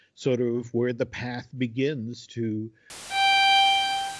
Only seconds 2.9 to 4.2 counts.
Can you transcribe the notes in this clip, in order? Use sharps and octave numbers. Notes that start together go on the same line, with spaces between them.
G5